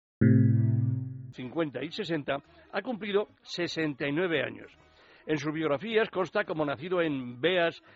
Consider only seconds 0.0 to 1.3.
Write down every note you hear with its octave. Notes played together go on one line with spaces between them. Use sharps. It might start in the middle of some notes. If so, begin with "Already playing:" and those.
A2 C3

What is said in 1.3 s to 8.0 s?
50 y 60, ha cumplido 69 años. En sus biografías consta como nacido en Beas